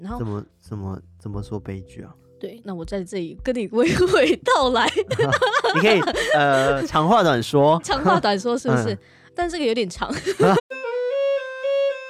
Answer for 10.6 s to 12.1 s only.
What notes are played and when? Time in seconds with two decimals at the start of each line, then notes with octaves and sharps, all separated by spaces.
10.71 C5
10.84 A#4
10.91 B4
11.11 C#5
11.37 C5
11.63 C#5
11.90 C5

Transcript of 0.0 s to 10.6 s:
然后怎么怎么怎么说悲剧啊？对，那我在这里跟你娓娓道来。你可以呃 长话短说，长话短说是不是？嗯、但这个有点长，